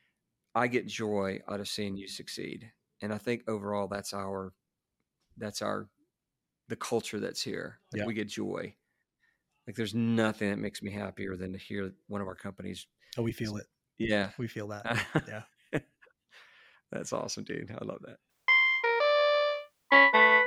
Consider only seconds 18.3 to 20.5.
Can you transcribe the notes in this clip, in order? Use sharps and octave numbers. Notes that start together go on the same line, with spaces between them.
C6
A#4
D5
C#4 B5
A3 B4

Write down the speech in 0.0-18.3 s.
I get joy out of seeing you succeed, and I think overall that's our, that's our, the culture that's here. Like Yeah. We get joy. Like there's nothing that makes me happier than to hear one of our companies. Oh, we feel it. Yeah, We feel that. Yeah. that's awesome, dude. I love that.